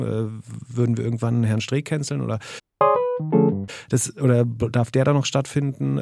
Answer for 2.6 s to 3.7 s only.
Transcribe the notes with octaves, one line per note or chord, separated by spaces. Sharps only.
G#4 C#5 D5 G#5 C6 D#6
B4
D#3
D3 F3 A3 C#4 G#4 A4
G2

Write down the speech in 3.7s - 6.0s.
das, oder darf der da noch stattfinden?